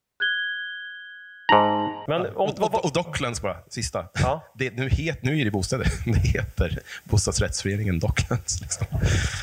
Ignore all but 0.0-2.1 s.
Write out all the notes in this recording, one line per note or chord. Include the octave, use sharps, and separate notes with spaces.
F#6 G#6 G7
G#2 D#4 A5 A#5 F#7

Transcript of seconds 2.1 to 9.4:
Men ja. om, och, och, och Docklands bara, sista. Ja. Det, nu, het, nu är det bostäder. Det heter bostadsrättsföreningen Docklands. Liksom.